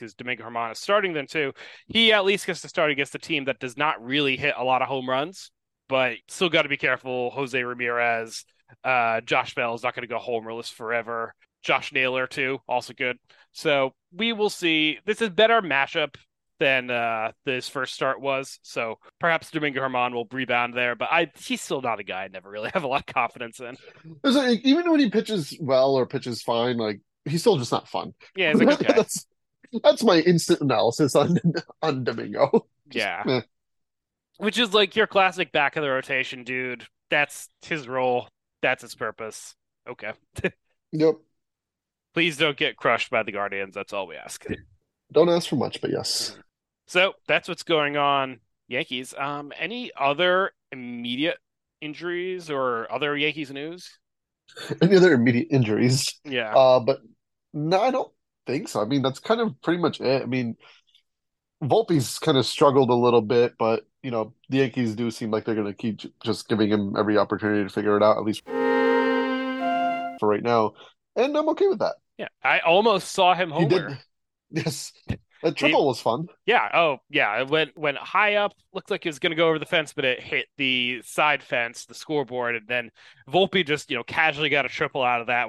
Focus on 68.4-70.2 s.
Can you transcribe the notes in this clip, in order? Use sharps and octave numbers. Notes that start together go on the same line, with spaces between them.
C4 G#4 A#4
F5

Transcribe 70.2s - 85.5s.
for right now. And I'm okay with that. Yeah, I almost saw him homer. Yes, a triple was fun. Yeah. Oh, yeah. It went went high up. Looked like it was going to go over the fence, but it hit the side fence, the scoreboard, and then Volpe just you know casually got a triple out of that.